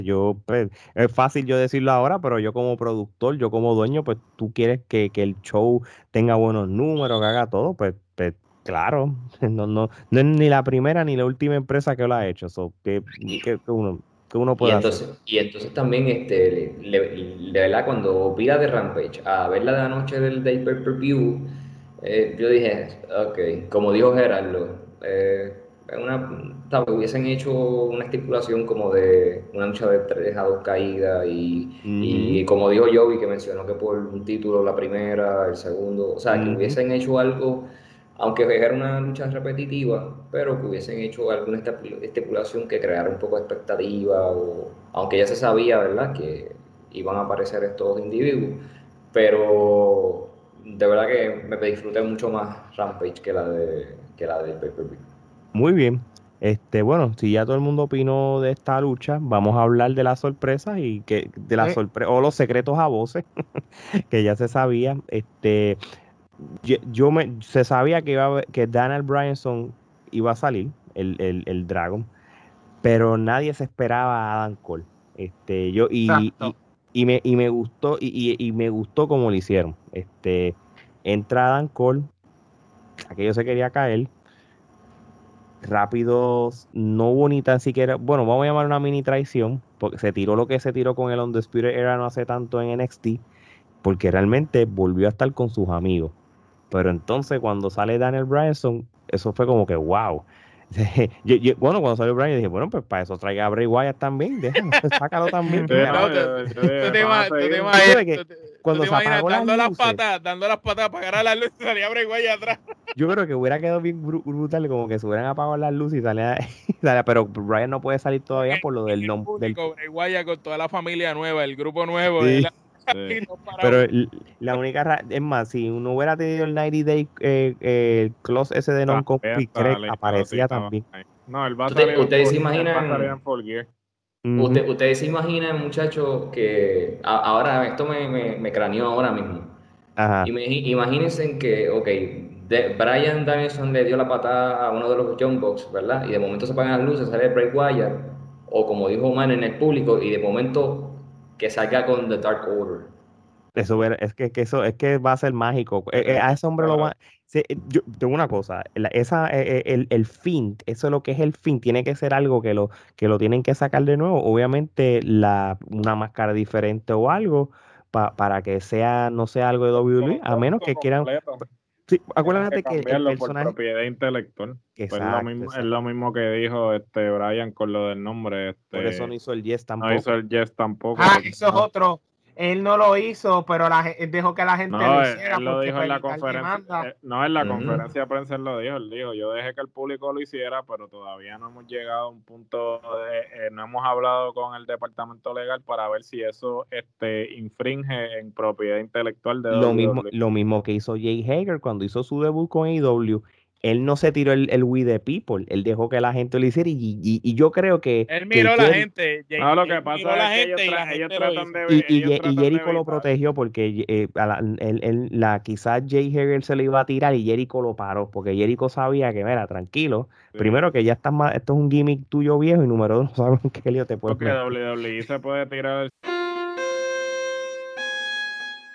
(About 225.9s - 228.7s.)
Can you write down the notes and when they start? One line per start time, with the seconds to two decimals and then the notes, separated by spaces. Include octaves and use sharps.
226.04 F4
226.58 C5
227.78 G#5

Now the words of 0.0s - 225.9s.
Yo, pues, es fácil yo decirlo ahora, pero yo como productor, yo como dueño, pues tú quieres que, el show tenga buenos números, que haga todo, pues, pues claro. No, no, no es ni la primera ni la última empresa que lo ha hecho. So, que, que, uno, que uno puede y entonces, hacer. Y entonces también, este, le, verdad, cuando vi la de Rampage, a verla de la noche del Day Per View, eh, yo dije, ok, como dijo Gerardo, eh, una, hubiesen hecho una estipulación como de una lucha de tres a dos caídas y, como dijo Joey que mencionó que por un título la primera, el segundo, o sea, que hubiesen hecho algo, aunque era una lucha repetitiva, pero que hubiesen hecho alguna estipulación que creara un poco de expectativa, o, aunque ya se sabía, ¿verdad?, que iban a aparecer estos individuos, pero de verdad que me disfruté mucho más Rampage que la de que la del pay-per-view. Muy bien. Este, bueno, si ya todo el mundo opinó de esta lucha, vamos a hablar de las sorpresas y que de las sorpresas o los secretos a voces que ya se sabía. Este, yo, me se sabía que iba que Daniel Bryanson iba a salir el, el, Dragon, pero nadie se esperaba a Adam Cole. Este, yo y, y, me, y me gustó y, y, me gustó como lo hicieron. Este, entra Adam Cole, aquello se quería caer rápidos, no hubo ni tan siquiera, bueno, vamos a llamar una mini traición, porque se tiró lo que se tiró con el Undisputed Era no hace tanto en NXT, porque realmente volvió a estar con sus amigos. Pero entonces cuando sale Daniel Bryanson, eso fue como que wow. bueno, cuando salió Brian, dije, bueno, pues para eso traiga a Bray Wyatt también, déjame, sácalo también. cuando se apagó dando las, patas, dando las patas para agarrar las luces y salía Bray Wyatt atrás. Yo creo que hubiera quedado bien brutal, como que se hubieran apagado las luces y salía, pero Brian no puede salir todavía por lo del nombre. Bray Wyatt con toda la familia nueva, el grupo nuevo. Pero la única es más, si uno hubiera tenido el 90 Day eh, eh, el close ese de non compete, aparecía también. No, el ¿Ustedes se imaginan? Usted, ustedes se imaginan, muchachos, que ahora esto me, me, me, craneó ahora mismo. Ajá. Imagínense que, ok, Brian Danielson le dio la patada a uno de los John Box, ¿verdad? Y de momento se apagan las luces, sale Bray Wyatt, o como dijo Man en el público, y de momento que salga con The Dark Order. Eso es que, eso es que va a ser mágico. Eh, eh, a ese hombre lo va yo tengo una cosa, esa, eh, el, el, fin, eso es lo que es el fin, tiene que ser algo que lo, que lo tienen que sacar de nuevo. Obviamente, la, una máscara diferente o algo, para que sea, no sea algo de WWE, a menos que quieran. Sí, acuérdate que, el personaje... por propiedad intelectual. Pues es, lo mismo, es lo mismo que dijo este Brian con lo del nombre. Este... Por eso no hizo el Yes tampoco. No hizo el Yes tampoco. Ah, eso es otro. Él no lo hizo, pero la, él dejó que la gente lo hiciera. Él lo dijo en la conferencia. Eh, no, en la conferencia de prensa él lo dijo. Él dijo: Yo dejé que el público lo hiciera, pero todavía no hemos llegado a un punto. De, eh, no hemos hablado con el departamento legal para ver si eso este, infringe en propiedad intelectual de lo mismo Lo mismo que hizo Jay Hager cuando hizo su debut con AEW él no se tiró el, el We the People, él dejó que la gente lo hiciera y, y, yo creo que... Él miró a la gente. No, lo que pasa es que ellos, tratan de... Y, y, Jericho lo protegió porque eh, la, la, quizás Jay Hager se lo iba a tirar y Jericho lo paró, porque Jericho sabía que, mira, tranquilo, primero que ya está más, esto es un gimmick tuyo viejo y número dos, no sabemos qué lío te puede Porque WWE se puede tirar el